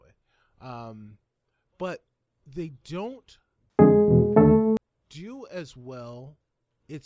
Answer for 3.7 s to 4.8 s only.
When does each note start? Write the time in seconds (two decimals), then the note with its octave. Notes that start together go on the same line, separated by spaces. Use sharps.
3.79 F2 D3 G#3 G#4
4.08 E2 B2
4.36 D#2 D3 A3 A4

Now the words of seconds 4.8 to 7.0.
do as well it